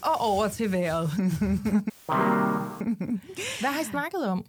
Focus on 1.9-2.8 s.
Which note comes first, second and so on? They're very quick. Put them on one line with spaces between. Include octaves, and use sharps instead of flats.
D#3 C3 G3 F#3 A#3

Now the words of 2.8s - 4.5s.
Hvad har I snakket om?